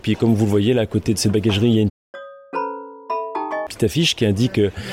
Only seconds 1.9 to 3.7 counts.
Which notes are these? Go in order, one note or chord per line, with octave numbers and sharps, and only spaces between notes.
C#5 D#6
C#4 A4 B4 C5 A#5 B5
A4 E5 B5
D#4 G4 G5 A5 A#5 D#6
D#5 G#5 C#6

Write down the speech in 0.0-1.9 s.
Puis comme vous le voyez là à côté de cette bagagerie, il y a une